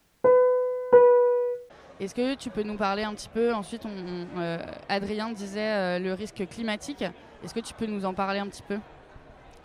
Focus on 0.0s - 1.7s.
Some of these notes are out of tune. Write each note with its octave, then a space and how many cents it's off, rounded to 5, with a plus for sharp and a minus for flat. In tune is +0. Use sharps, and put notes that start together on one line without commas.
B4 +25
B4 -20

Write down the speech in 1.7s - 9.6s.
Est-ce que tu peux nous parler un petit peu Ensuite, on, euh, Adrien disait euh, le risque climatique. Est-ce que tu peux nous en parler un petit peu?